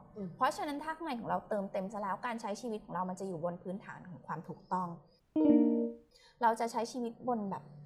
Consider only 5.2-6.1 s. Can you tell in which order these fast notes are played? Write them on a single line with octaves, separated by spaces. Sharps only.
D#4 A#4 D4 A#3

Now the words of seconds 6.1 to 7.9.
เราจะใช้ชีวิตบนแบบ